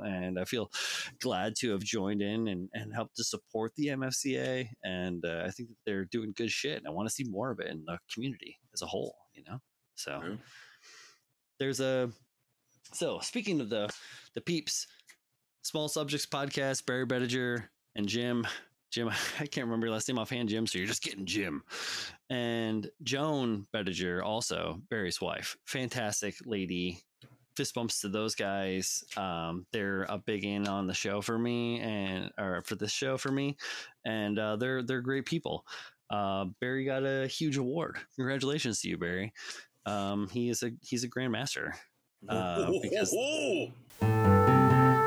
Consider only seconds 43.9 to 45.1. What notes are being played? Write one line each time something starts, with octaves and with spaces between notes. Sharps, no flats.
A2 A4
G2
C3
C3